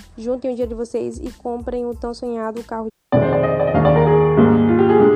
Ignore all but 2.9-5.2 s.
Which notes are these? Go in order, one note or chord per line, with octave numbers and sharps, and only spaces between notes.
F2 C3 D#3 G#3 D5
C5
D5
D#5
D5
D#5
D#2 D#3 G#3 F5
D5
A#4
G#4
G#2 G3 A#3
F4
G4
G#4
D3 G#3